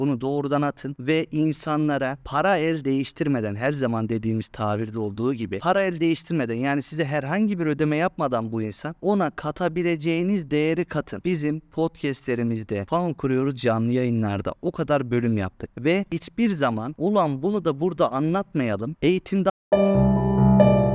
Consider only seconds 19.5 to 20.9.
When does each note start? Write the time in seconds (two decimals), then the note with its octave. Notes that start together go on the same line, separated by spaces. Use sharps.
19.72 G3 D5
19.94 C2
20.16 G3
20.38 C2
20.60 A#2 D5